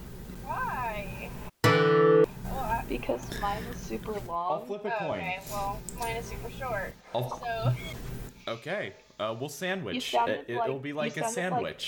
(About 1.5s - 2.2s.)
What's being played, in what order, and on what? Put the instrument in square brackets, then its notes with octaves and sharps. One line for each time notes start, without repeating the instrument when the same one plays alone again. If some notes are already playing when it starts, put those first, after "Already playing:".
[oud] D3 E3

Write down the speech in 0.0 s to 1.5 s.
Why?